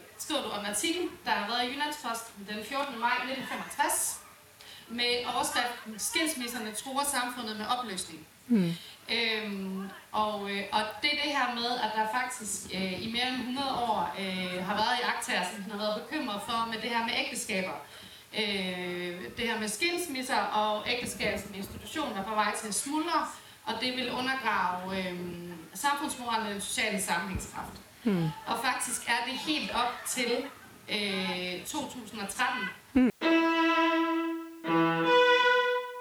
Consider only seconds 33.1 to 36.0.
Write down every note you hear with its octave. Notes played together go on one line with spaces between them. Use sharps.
E4
E3
B4